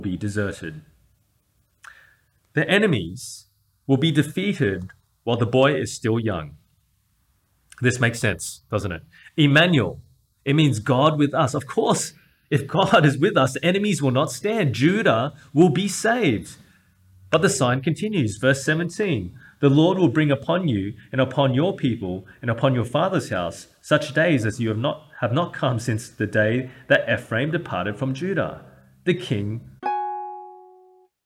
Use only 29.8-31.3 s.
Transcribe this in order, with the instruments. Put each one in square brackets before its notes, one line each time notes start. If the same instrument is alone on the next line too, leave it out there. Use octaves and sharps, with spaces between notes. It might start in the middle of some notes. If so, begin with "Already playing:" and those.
[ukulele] F#4 G#5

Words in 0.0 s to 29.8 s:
be deserted. The enemies will be defeated while the boy is still young. This makes sense, doesn't it? Emmanuel, it means God with us. Of course, if God is with us, the enemies will not stand. Judah will be saved. But the sign continues, verse 17 The Lord will bring upon you and upon your people and upon your father's house such days as you have not, have not come since the day that Ephraim departed from Judah, the king